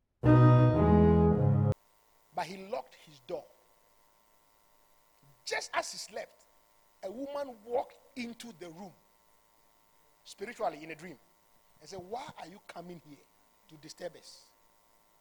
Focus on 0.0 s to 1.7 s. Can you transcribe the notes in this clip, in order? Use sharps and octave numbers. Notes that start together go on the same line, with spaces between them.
B2 D#4
E2 G#3
G#2 C#3